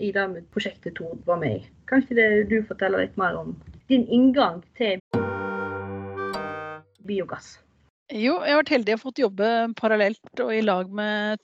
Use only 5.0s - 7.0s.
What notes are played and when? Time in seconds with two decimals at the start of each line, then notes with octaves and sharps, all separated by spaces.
5.14 G2 A#2 A#4
6.17 G4
6.33 D#3 E5 A#5 C#6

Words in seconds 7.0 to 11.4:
biogass? Jo, jeg har vært heldig og fått jobbe parallelt og i lag med